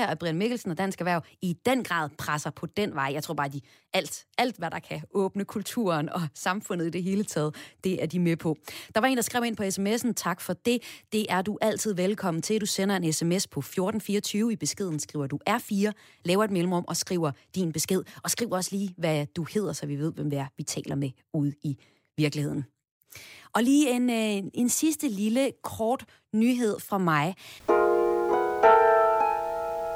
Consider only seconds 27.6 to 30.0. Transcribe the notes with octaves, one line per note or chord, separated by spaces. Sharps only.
G#3 F4 G#4 A#4
G#4 B4 F#5
A4 A#4 E5 G5
G#5